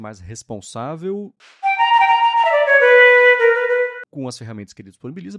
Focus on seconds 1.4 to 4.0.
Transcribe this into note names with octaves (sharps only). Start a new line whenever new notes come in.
G5
A#5
A#5
G5
A#5
A#5
A#5
E5
D5
C#5
B4
A#4
B4
B4